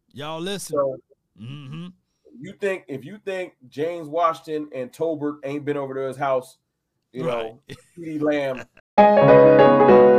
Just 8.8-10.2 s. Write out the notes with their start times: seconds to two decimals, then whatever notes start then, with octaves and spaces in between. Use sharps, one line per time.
8.98 G#3 D#5 G#5
9.17 C#3 C#5
9.28 B4 D#5
9.43 D#4
9.59 G#4 C#5
9.66 B3
9.80 G#4
9.88 G#3 F#4 B4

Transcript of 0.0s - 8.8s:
Y'all listen. So, mm-hmm. You think if you think James Washington and Tolbert ain't been over to his house, you right. know, CeeDee Lamb,